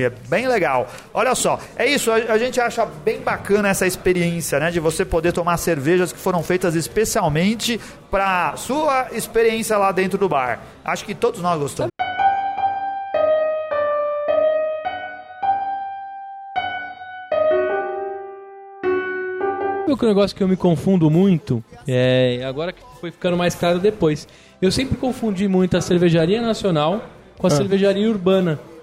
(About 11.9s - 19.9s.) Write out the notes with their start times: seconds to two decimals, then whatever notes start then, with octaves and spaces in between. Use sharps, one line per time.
11.99 F#5
12.19 G5
12.58 G5
13.14 D#5
13.71 D5
14.28 D#5
14.85 F#5
15.43 G5
16.56 F#5
17.32 D#5
17.51 F#4
17.69 G4
18.83 F#4
19.40 G4
19.61 G4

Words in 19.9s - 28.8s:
Sabe o que negócio que eu me confundo muito? É, agora que foi ficando mais claro depois. Eu sempre confundi muito a cervejaria nacional com a cervejaria urbana.